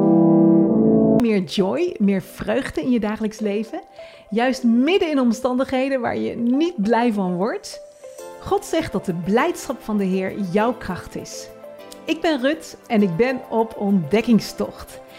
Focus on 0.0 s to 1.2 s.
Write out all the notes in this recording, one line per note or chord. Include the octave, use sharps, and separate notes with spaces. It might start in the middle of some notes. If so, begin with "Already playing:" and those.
Already playing: E3 G3 A#3
D#2 C#3 E3 A3 C#4